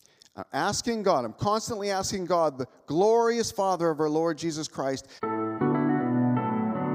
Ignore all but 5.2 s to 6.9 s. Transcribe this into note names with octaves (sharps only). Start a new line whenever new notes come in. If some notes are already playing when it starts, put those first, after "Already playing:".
A2 A3 E4 A4
D3 B3 D4 F#4
E4
F#4
B2 B3 D4
A2 F#3 A3 E4 A4
D3 F#3 B3 D4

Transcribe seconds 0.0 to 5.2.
I'm asking God, I'm constantly asking God, the glorious Father of our Lord Jesus Christ,